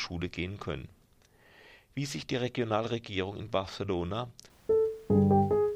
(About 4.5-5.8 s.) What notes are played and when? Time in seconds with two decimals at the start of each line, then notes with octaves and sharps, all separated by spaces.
4.69 A4
5.10 G2 D3 G3 G#4
5.31 G4
5.51 G#4